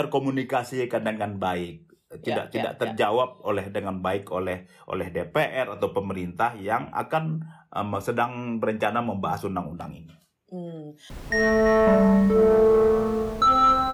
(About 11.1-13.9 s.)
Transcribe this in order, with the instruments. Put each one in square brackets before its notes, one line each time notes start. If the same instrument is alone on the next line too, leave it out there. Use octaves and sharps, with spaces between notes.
[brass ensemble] A3 [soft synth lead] A#6
[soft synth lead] G3
[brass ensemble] A#2 A3 [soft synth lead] A4
[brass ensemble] C4 [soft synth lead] E6